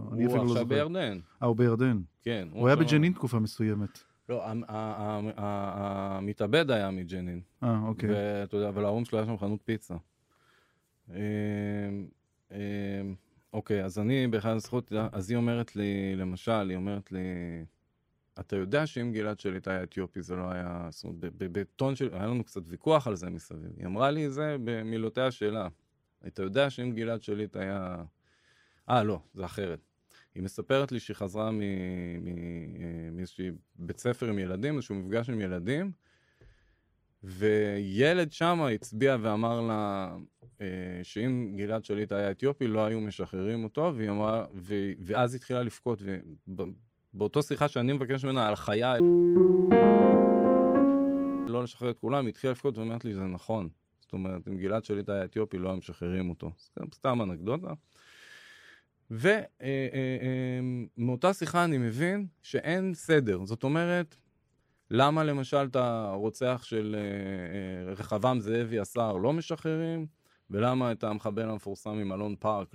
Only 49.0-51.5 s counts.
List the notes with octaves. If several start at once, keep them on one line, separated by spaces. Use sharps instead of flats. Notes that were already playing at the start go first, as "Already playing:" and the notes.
Already playing: F3
F#3
A#3
G#3
C4
A#3
C4
C#4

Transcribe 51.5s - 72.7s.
לא לשחרר את כולם, היא התחילה לבכות ואומרת לי זה נכון. זאת אומרת, אם גלעד שליט היה אתיופי לא היו משחררים אותו. סתם אנקדוטה. ומאותה שיחה אני מבין שאין סדר. זאת אומרת, למה למשל את הרוצח של אה, אה, רחבעם זאבי השר לא משחררים, ולמה את המחבל המפורסם ממלון פארק